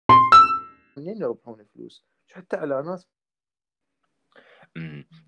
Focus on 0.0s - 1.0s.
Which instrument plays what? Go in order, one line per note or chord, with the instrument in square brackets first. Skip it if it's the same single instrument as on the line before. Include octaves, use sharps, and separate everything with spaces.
[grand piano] C6
E6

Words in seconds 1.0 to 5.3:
منين يربحون فلوس؟ شو حتى إعلانات؟ امم